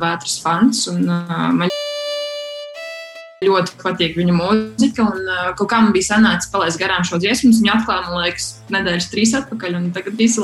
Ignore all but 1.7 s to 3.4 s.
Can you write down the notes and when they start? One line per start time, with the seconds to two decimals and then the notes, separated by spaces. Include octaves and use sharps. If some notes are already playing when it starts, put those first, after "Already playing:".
Already playing: D5
2.75 E5